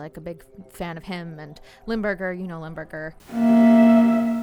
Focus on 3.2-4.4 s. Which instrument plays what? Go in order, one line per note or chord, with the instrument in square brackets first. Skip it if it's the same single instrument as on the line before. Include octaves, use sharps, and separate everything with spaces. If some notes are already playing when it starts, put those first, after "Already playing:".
[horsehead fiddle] A#3 E5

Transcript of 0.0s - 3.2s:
like a big fan of him and Limburger, you know Limburger.